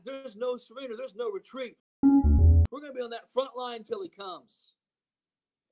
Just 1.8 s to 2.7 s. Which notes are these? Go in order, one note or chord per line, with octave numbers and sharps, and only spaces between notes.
C#4
D2
E2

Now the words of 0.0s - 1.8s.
There's no surrender. There's no retreat.